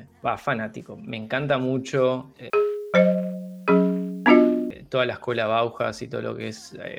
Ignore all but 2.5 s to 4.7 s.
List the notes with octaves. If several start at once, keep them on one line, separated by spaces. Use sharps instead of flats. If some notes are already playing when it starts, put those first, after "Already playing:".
G#4
F#3 C5 D#5
F#3 C#4 G#4
B3 D4 F4 F#4 D#5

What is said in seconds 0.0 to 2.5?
va, fanático. Me encanta mucho